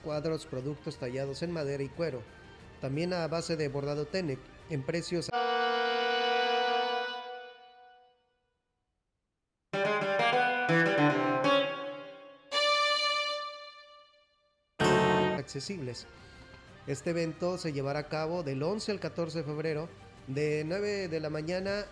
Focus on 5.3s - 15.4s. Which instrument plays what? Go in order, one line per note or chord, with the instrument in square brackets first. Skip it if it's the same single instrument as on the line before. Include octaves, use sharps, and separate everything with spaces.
[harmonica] A#3 B4 F#5
[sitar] G3
G#3
G3
A#3
B3
E3
G3
D3
C3
C#4
[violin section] D5
[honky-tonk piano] F#1 D2 G6 [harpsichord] F#3 C5 [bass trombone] A3 [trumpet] D#4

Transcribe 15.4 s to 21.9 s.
accesibles. Este evento se llevará a cabo del 11 al 14 de febrero de 9 de la mañana